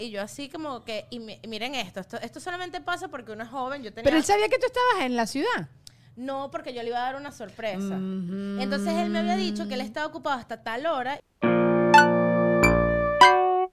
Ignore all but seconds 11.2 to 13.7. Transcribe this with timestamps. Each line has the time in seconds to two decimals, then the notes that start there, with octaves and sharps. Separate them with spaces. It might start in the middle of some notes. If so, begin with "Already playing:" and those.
11.43 A#2 D#3 F3 D5
11.94 A5 F#6
12.63 A#1 D7
13.21 F#4 B5 G6 C7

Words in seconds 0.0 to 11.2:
y yo así como que, y mi- miren esto, esto, esto solamente pasa porque uno es joven, yo tenía... Pero él sabía que tú estabas en la ciudad. No, porque yo le iba a dar una sorpresa. Entonces él me había dicho que él estaba ocupado hasta tal hora